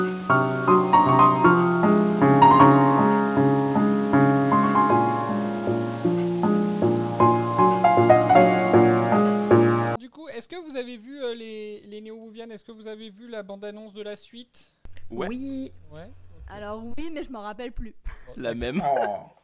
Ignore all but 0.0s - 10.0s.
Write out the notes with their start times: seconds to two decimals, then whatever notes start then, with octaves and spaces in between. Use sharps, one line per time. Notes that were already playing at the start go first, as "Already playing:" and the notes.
Already playing: F#3 D#6 F#6
0.29 C3 C#6 F6
0.68 F#3 C6 D#6
0.93 A#5 C#6
1.06 C3 C#6
1.19 C6 D#6
1.44 F3 C#6 F6
1.83 G#3
2.21 C#3
2.42 A#5
2.51 C6
2.59 C#3 A#5 C#6
2.99 G#3
3.37 C#3
3.75 G#3
4.13 C#3
4.52 G#3 C6
4.63 C#6
4.75 G#5 C6
4.89 A#2 G#5 C6
5.29 G#3
5.67 A#2
6.05 F3
6.43 G#3
6.82 A#2
7.20 A#2 G#5 C6
7.58 F#3 G#5 C6
7.84 F5 G#5
7.97 A#2
8.09 D#5 F#5
8.29 F#5
8.35 F#3 C#5 F5
8.74 A#2
9.12 G#3
9.51 A#2